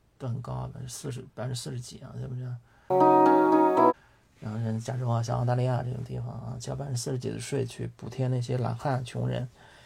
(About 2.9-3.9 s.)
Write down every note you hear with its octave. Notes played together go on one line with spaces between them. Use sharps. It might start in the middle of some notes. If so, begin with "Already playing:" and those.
Already playing: C#3 F#3 C#4
D#4
C#4
D#4
B2 E4